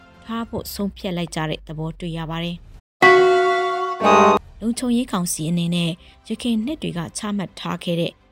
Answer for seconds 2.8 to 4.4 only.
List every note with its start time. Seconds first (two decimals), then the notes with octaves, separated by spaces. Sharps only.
3.02 F#4 F5 B6
4.01 G2 G#3 A3 D#6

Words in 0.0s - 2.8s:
ထားဖို့ဆုံးဖြတ်လိုက်ကြတဲ့သဘောတွေ့ရပါတယ်။